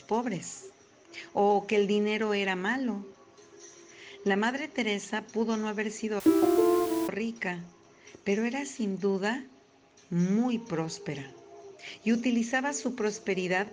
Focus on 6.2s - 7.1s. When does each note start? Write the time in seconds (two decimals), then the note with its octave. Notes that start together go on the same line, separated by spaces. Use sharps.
6.26 E4 G4
6.42 F4
6.57 F4 A4
6.88 E4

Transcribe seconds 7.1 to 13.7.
rica, pero era sin duda muy próspera y utilizaba su prosperidad